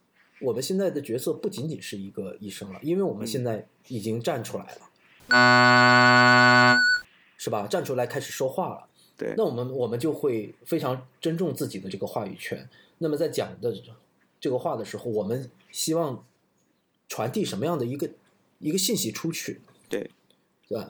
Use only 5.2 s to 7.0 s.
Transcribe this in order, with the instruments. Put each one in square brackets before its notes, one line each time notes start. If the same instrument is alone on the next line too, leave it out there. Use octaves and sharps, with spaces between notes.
[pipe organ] B2 [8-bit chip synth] F#6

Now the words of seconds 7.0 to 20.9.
是吧？站出来开始说话了。对那我们我们就会非常珍重自己的这个话语权。那么在讲的这个话的时候，我们希望传递什么样的一个一个信息出去，对对吧？